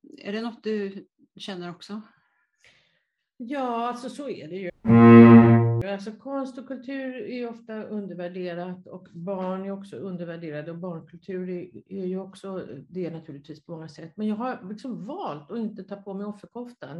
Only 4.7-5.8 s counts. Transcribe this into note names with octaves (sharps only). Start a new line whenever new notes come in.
A#2